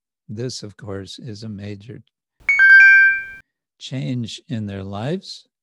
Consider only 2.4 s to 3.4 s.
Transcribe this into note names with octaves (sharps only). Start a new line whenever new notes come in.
C#7
G6
G6
D7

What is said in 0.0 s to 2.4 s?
this, of course, is a major